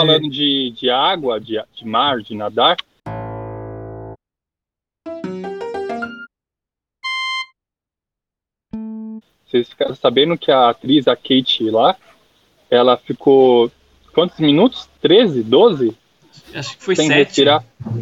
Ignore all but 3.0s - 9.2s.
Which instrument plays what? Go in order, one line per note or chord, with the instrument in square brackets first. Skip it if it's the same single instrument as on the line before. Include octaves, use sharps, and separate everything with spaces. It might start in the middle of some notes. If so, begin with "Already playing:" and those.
[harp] A1
[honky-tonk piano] E4
F#3
G4
A#4
G4
A#3
F6
[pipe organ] C6
[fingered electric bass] A3